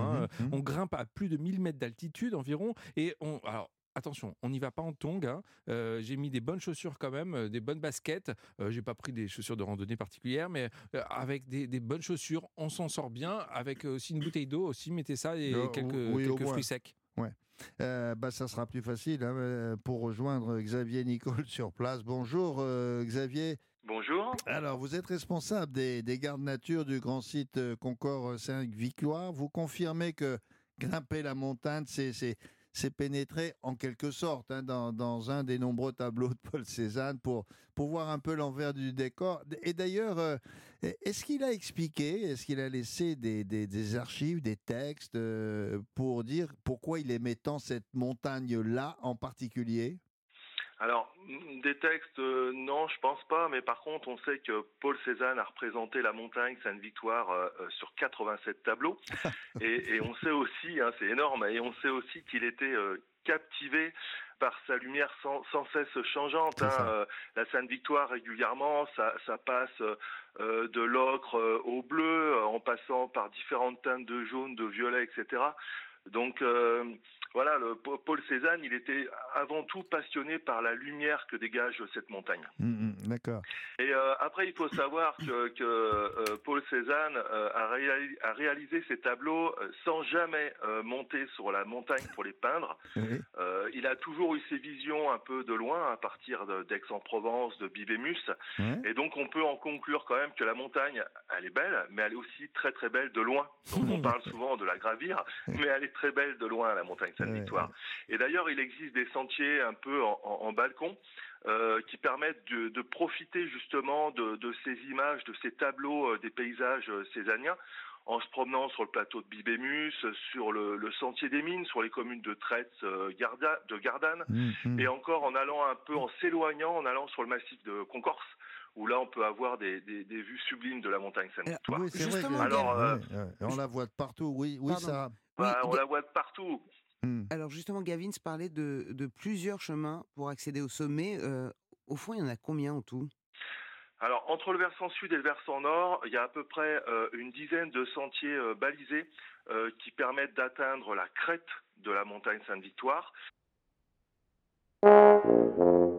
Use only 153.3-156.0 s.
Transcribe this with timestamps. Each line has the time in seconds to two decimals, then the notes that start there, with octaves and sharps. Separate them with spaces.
154.83 G#3
155.25 A#1
155.58 F2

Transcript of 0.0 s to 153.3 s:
Hein. Mmh, on grimpe à plus de 1000 mètres d'altitude environ. Et on, alors, attention, on n'y va pas en tongs. Hein. Euh, j'ai mis des bonnes chaussures quand même, euh, des bonnes baskets. Euh, j'ai pas pris des chaussures de randonnée particulières, mais avec des, bonnes chaussures, on s'en sort bien. Avec aussi une bouteille d'eau aussi, mettez ça et quelques, fruits secs. Ouais. bah, ça sera plus facile hein, pour rejoindre Xavier Nicole sur place. Bonjour Xavier. Bonjour. Alors, vous êtes responsable des, des gardes nature du grand site Concorde 5 Victoire. Vous confirmez que grimper la montagne, c'est s'est pénétré en quelque sorte hein, dans, un des nombreux tableaux de Paul Cézanne pour, pour voir un peu l'envers du décor. Et d'ailleurs, euh, est-ce qu'il a expliqué, est-ce qu'il a laissé des, des, archives, des textes euh, pour dire pourquoi il aimait tant cette montagne-là en particulier? Alors, des textes, euh, non, je pense pas, mais par contre, on sait que Paul Cézanne a représenté la montagne Sainte-Victoire euh, euh, sur 87 tableaux, et, on sait aussi, hein, c'est énorme, et on sait aussi qu'il était captivé par sa lumière sans, cesse changeante. Hein, la Sainte-Victoire régulièrement, ça, ça passe de l'ocre au bleu, en passant par différentes teintes de jaune, de violet, etc. Donc voilà, le, Paul Cézanne, il était avant tout passionné par la lumière que dégage cette montagne. Mmh, mmh, d'accord. Et euh, après, il faut savoir que, que euh, Paul Cézanne euh, a, a, réalisé ces tableaux sans jamais monter sur la montagne pour les peindre. il a toujours eu ses visions un peu de loin, à partir d'Aix-en-Provence, de Bibémus. Et donc, on peut en conclure quand même que la montagne, elle est belle, mais elle est aussi très très belle de loin. Donc, on parle souvent de la gravir, mais elle est très belle de loin, la montagne victoire Et d'ailleurs, il existe des sentiers un peu en, balcon euh, qui permettent de, profiter justement de, ces images, de ces tableaux euh, des paysages euh, césaniens en se promenant sur le plateau de Bibémus, sur le, sentier des mines, sur les communes de Traite, Garda, de Gardanne, mmh, mmh. et encore en allant un peu, en s'éloignant, en allant sur le massif de Concorse, où là on peut avoir des, vues sublimes de la montagne Sainte-Victoire. Oui, c'est Alors, on la voit de partout, oui, oui, ça. Bah, on la voit de partout. Hmm. Alors justement, Gavin parlait de, de, plusieurs chemins pour accéder au sommet. Euh, au fond, il y en a combien en tout? Alors entre le versant sud et le versant nord, il y a à peu près euh, une dizaine de sentiers euh, balisés qui permettent d'atteindre la crête de la montagne Sainte-Victoire.